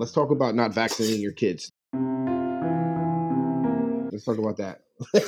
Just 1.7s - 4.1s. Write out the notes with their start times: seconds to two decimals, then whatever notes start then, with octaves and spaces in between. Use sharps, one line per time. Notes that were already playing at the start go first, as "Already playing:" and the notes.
1.93 C3
2.27 F4
2.62 E3
2.96 E3
3.30 C3
3.64 A#3